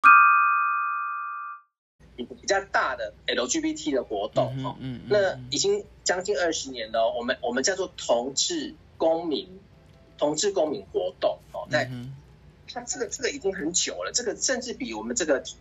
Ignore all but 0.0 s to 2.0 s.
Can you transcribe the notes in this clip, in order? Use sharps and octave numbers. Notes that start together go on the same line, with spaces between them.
D6 D#6 F6 G6 D#7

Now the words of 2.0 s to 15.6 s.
一个比较大的 LGBT 的活动，哦，嗯那已经将近二十年了哦，我们我们叫做同志公民 同志公民活动哦，在嗯它这个这个已经很久了，这个甚至比我们这个